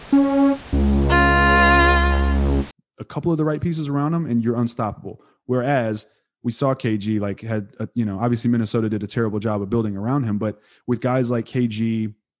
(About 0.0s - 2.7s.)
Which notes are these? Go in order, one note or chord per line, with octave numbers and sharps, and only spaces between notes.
C#4
C#2
F4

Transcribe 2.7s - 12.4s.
a couple of the right pieces around him, and you're unstoppable. Whereas we saw KG like had a, you know obviously Minnesota did a terrible job of building around him, but with guys like KG,